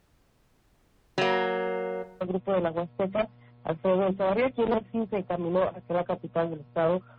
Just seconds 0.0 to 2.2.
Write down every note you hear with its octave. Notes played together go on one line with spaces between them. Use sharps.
F#3 A#3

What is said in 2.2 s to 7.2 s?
al grupo de la Huasteca, Alfredo Echavarría, quien así se encaminó hacia la capital del estado